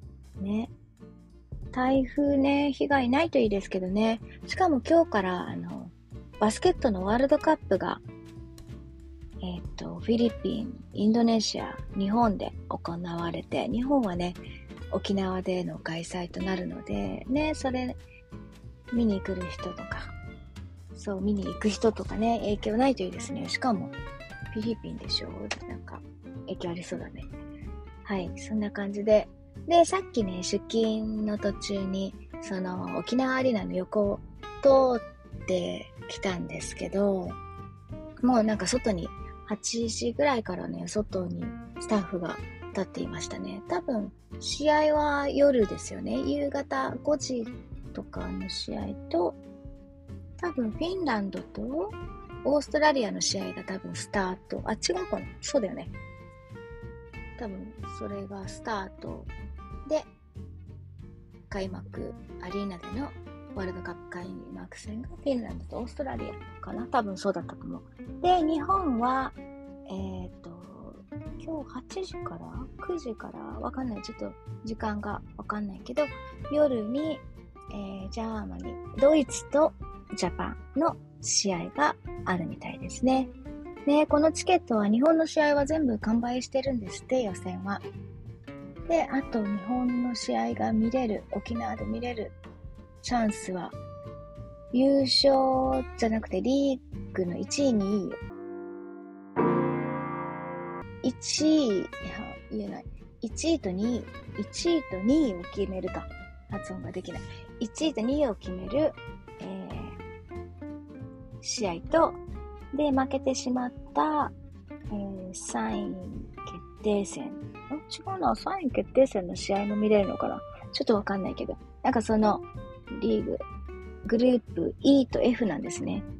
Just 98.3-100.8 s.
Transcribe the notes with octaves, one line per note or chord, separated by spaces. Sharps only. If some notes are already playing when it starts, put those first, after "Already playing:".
Already playing: G2 F4
F2 D3 F3 A#3